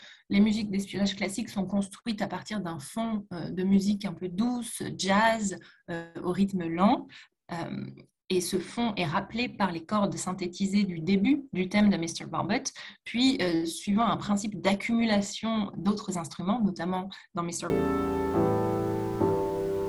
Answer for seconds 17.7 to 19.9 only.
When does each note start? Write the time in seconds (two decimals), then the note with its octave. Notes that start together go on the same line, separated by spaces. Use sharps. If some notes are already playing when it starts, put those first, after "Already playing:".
Already playing: E2 C#3 G3 A4
18.34 A2 E3 G3
19.20 G2 E3 G3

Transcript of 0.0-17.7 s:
les musiques d'espionnage classiques sont construites à partir d'un fond euh, de musique un peu douce, jazz, euh, au rythme lent. Et ce fond est rappelé par les cordes synthétisées du début du thème de Mr. Barbet, puis suivant un principe d'accumulation d'autres instruments, notamment dans Mr.